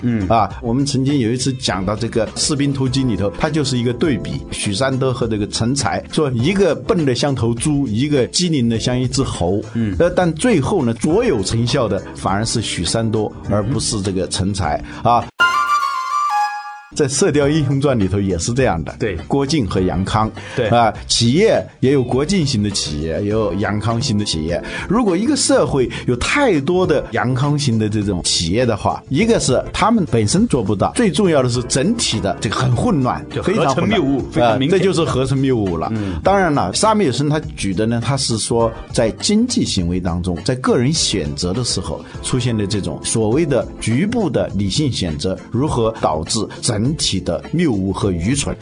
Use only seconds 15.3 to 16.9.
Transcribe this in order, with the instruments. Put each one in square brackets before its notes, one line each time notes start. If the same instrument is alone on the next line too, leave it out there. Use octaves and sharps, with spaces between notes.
[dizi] C6 [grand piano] F6
[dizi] D6
D6
C#6
C6
D6
G#5